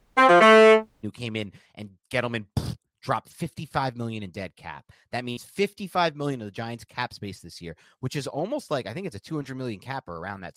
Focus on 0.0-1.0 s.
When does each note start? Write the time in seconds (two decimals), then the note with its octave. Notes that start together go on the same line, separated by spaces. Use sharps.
0.17 C4
0.29 F3
0.40 A3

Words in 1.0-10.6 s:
who came in and Gettleman dropped 55 million in dead cap. That means 55 million of the Giants cap space this year, which is almost like I think it's a 200 million cap or around that.